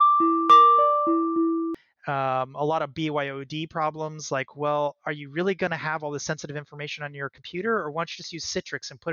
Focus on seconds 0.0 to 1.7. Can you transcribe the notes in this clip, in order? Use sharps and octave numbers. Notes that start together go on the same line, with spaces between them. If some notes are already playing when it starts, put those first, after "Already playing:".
Already playing: D6
E4
A#4 D6
D5
E4
E4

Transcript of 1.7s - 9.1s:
Um, a lot of BYOD problems, like, well, are you really going to have all this sensitive information on your computer, or why don't you just use Citrix and put